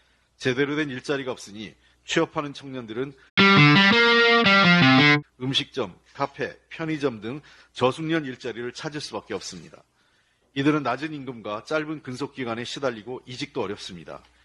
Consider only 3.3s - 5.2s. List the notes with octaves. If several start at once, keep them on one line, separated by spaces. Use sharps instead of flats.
G3
D3
G3
A#3
G3
F3
C3
D3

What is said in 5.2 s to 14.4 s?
음식점, 카페, 편의점 등 저숙련 일자리를 찾을 수밖에 없습니다. 이들은 낮은 임금과 짧은 근속 기간에 시달리고 이직도 어렵습니다.